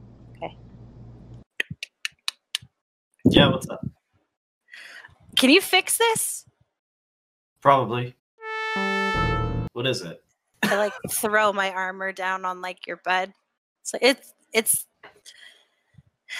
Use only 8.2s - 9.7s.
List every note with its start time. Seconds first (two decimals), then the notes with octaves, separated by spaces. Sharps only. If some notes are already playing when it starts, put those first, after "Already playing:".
8.40 A4
8.76 G3
9.14 D#1 A1 A#2 E6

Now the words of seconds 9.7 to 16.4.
What is it? I like throw my armor down on like your bed. So it's it's